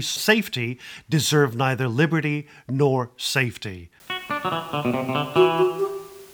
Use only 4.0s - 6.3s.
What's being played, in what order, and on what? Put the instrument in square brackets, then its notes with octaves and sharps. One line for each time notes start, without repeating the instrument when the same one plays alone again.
[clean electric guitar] F#4
D4
F#3
E3
D3
B2
C3
C3
D3
[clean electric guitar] E3 [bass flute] F#4
[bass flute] F#4
G4